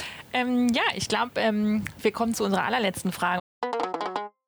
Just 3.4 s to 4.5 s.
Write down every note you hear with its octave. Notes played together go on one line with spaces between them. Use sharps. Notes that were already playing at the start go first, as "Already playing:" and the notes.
B3
A#3
E3
F#3
E3
G#3
F#3
G#3